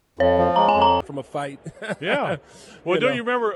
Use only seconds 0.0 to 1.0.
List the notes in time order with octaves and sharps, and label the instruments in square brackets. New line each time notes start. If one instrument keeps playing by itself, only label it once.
[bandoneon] F2 [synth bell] C#5
[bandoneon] F3
[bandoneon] G#3 [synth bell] A#5
[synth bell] G#5
[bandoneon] F2
[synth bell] A#5